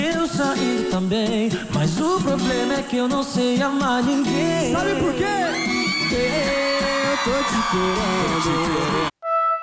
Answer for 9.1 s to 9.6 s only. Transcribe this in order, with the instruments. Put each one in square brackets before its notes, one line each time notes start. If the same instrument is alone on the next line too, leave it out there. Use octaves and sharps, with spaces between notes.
[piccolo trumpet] E5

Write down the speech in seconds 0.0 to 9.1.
eu saindo também, mas o problema é que eu não sei amar ninguém. Sabe por quê? Eu tô te querendo,